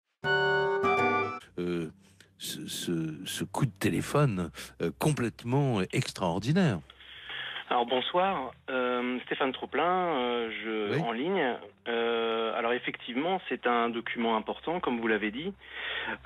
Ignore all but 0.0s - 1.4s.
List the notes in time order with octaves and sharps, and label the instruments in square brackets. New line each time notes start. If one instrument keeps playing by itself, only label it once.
[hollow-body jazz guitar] D2 [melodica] F#3 F#5 [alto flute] G4 [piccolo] F#6
[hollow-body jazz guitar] F#2 A#3 F#5 [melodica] G#4 E5 [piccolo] D6
[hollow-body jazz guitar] G#2 A#3 B3 [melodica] D4
[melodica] D6 E6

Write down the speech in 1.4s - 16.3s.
euh, ce, ce- ce coup de téléphone euh, complètement extraordinaire. Alors bonsoir, euh, Stéphane Troplin, euh, je Oui. en ligne. Alors effectivement, c'est un document important, comme vous l'avez dit.